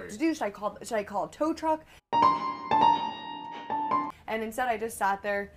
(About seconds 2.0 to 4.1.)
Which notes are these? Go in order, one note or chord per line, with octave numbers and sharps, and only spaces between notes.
A#5
C6
A5
A#5
A5
C6